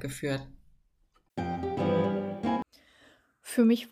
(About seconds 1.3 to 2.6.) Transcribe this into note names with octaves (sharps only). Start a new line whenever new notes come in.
F2 G5
G4
G2 E3 F3 G3 B3 E4
G3
A#3 C4 E4 G#5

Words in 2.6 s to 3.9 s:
Für mich